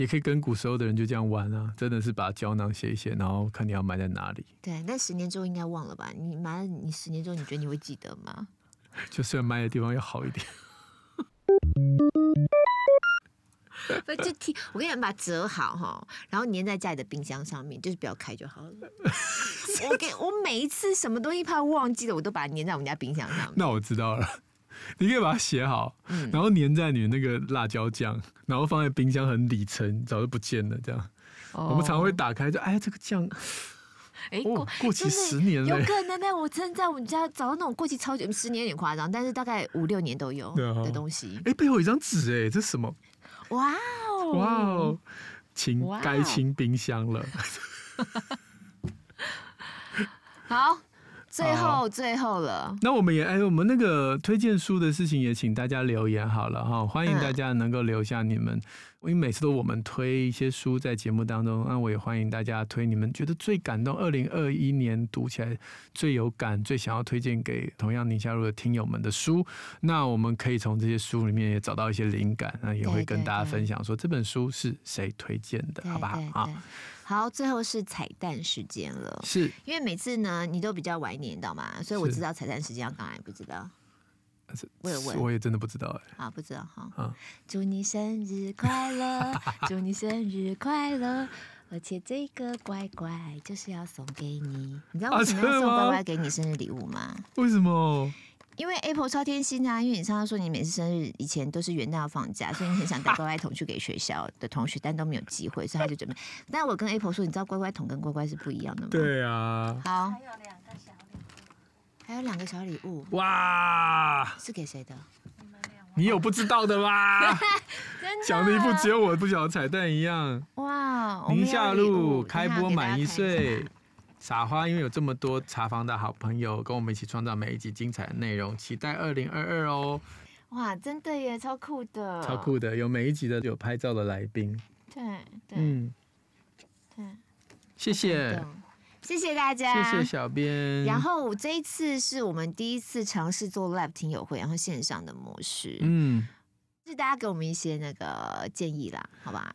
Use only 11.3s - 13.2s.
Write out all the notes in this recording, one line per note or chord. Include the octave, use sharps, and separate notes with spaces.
G4
D#2
C#3
D4
D#4
D3
D5
B5
C#5
F6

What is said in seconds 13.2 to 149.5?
不就听我跟你讲，把它折好哈，然后粘在家里的冰箱上面，就是不要开就好了。我给我每一次什么东西怕忘记了，我都把它粘在我们家冰箱上面。那我知道了。你可以把它写好，嗯、 然后粘在你的那个辣椒酱，然后放在冰箱很底层，早就不见了。这样，哦、我们常会打开，就哎，这个酱，哎、哦，过过期十年了，有可能呢。我真的在我们家找到那种过期超久，十年有点夸张，但是大概五六年都有的东西。哎、哦，背后有一张纸，哎，这是什么？哇哦，哇哦，清该清冰箱了。好。最后，最后了。那我们也哎，我们那个推荐书的事情也请大家留言好了哈，欢迎大家能够留下你们，因为每次都我们推一些书在节目当中，那我也欢迎大家推你们觉得最感动，二零二一年读起来最有感、最想要推荐给同样宁夏路的听友们的书。那我们可以从这些书里面也找到一些灵感，那也会跟大家分享说这本书是谁推荐的，好不好？好。好，最后是彩蛋时间了。是因为每次呢，你都比较晚一点，你知道吗？所以我知道彩蛋时间要刚才不知道。是我有问，我也真的不知道哎。啊，不知道哈。嗯。祝你生日快乐，祝你生日快乐，而且这个乖乖就是要送给你。你知道为什么要送乖乖给你生日礼物吗？为什么？因为 Apple 超贴心啊！因为你上次说你每次生日以前都是元旦要放假， 所以你很想带乖乖桶去给学校的同学，但都没有机会，所以他就准备。但我跟 Apple 说，你知道乖乖桶跟乖乖是不一样的吗？对啊。好。还有两个小礼物。还有两个小礼物。哇！是给谁的？你有不知道的吗？讲的一副只有我不晓得彩蛋一样。哇！宁夏路开播满一岁。撒花，因为有这么多茶房的好朋友跟我们一起创造每一集精彩的内容，期待二零二二哦！哇，真的耶，超酷的，超酷的，有每一集的有拍照的来宾，对对，嗯，对，谢谢，谢谢大家，谢谢小编。然后这一次是我们第一次尝试做 live 听友会，然后线上的模式，嗯，是大家给我们一些那个建议啦，好吧？